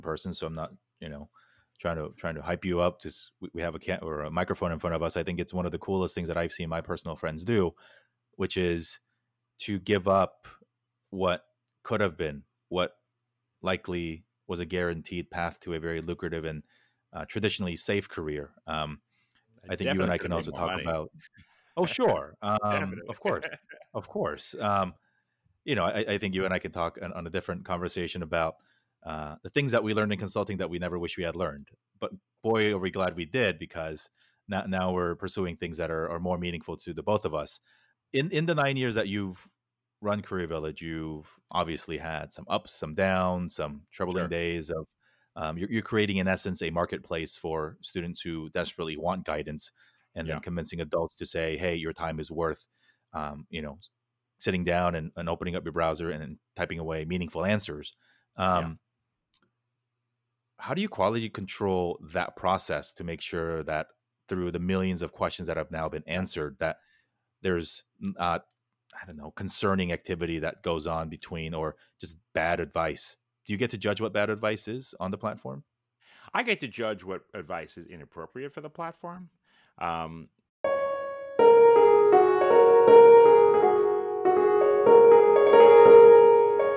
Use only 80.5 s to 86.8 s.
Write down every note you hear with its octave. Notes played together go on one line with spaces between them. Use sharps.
C#5
A#4
G#4
F#4
C#5
A#4
A#4
G#4
G#4
F#4
F#4
G#4
C#5
A#4
G#4
C#5
C#5
A#4
G#4
A#4
C#5